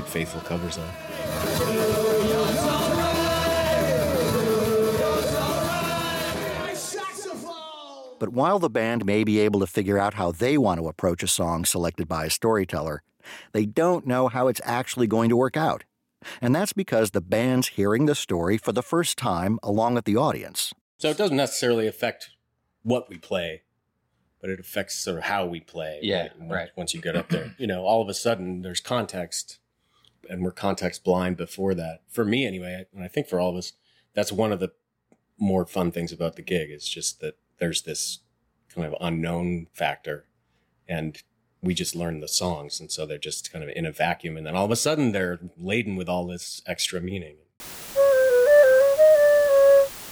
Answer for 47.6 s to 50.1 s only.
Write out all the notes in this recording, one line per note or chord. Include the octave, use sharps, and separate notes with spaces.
C#5
C5
B4
D5
C5
C#5
D#5
D5
C#5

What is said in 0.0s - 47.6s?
faithful covers of. But while the band may be able to figure out how they want to approach a song selected by a storyteller, they don't know how it's actually going to work out. And that's because the band's hearing the story for the first time along with the audience. So it doesn't necessarily affect what we play, but it affects sort of how we play. Yeah, Once- right. Once you get up there, you know, all of a sudden there's context, and we're context blind before that. For me, anyway, and I think for all of us, that's one of the more fun things about the gig. is just that there's this kind of unknown factor, and we just learn the songs, and so they're just kind of in a vacuum, and then all of a sudden they're laden with all this extra meaning.